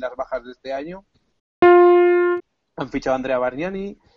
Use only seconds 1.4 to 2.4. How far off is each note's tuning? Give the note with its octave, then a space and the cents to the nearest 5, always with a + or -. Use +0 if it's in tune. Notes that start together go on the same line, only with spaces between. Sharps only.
F4 +15